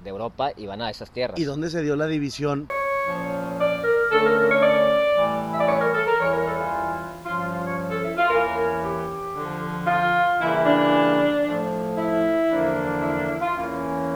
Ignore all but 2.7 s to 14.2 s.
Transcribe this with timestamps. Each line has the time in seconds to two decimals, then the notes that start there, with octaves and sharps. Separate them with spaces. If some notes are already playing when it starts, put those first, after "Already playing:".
Already playing: C#5
3.05 A#2 F3 C#4
3.58 D5
3.84 A#4
4.10 D3 A3 C#4 A4
4.23 A#4
4.36 A#4
4.50 C#5
4.62 D5
5.15 A2 E3 G3
5.52 E5
5.60 D5
5.68 C#5
5.80 A#4
5.94 A4
6.07 A#4
6.20 E2 E3 G3 C#4 C#5
6.33 A#4
6.46 A4
6.59 F4
7.25 G2 F3 C#4 F4
7.38 F4
7.51 F4
7.64 C#5
7.90 A4
8.03 E4
8.17 F4
8.29 E2 E3 A#3 C#4 A#4
8.82 G4
9.35 F2 D3 F3
9.87 F4
10.39 C#3 E3 G3 A#3 E4
10.66 D4
11.44 A2 F3 A3
11.97 E4
12.50 E2 D3 F3 A#3 D4
13.02 E4
13.28 E4
13.41 F4
13.54 E2 E3 A#3 C#4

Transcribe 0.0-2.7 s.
Europa y van a esas tierras. ¿Y dónde se dio la división